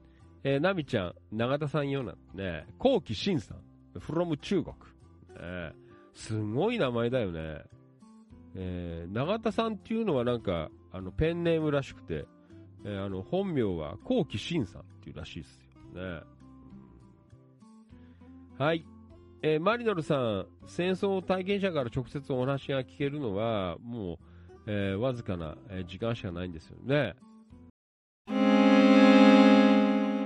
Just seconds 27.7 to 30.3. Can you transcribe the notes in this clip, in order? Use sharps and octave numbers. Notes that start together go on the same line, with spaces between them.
G#3 C4 C#4